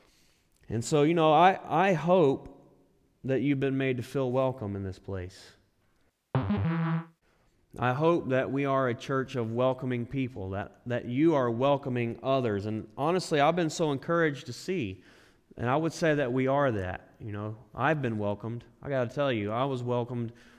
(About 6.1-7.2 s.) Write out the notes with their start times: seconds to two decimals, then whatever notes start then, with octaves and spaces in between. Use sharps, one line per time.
6.35 C3
6.42 G2
6.50 G#3
6.57 G2
6.64 E3